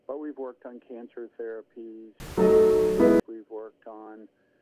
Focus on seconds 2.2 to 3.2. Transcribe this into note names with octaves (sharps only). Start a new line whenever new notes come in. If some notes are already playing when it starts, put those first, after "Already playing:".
F#3 A3 D#4 A4 D#5
G#3 B3 E4 B4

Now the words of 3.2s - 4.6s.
We've worked on